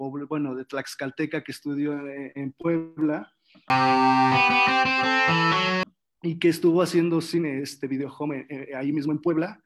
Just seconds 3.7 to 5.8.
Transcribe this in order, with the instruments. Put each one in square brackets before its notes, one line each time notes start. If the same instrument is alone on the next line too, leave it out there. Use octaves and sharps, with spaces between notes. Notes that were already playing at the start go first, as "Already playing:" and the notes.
Already playing: [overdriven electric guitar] C3 [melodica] G4
[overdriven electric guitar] B3
B3
C4
C4
[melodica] G4
[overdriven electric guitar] C4 [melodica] A4
[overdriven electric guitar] E3
F#3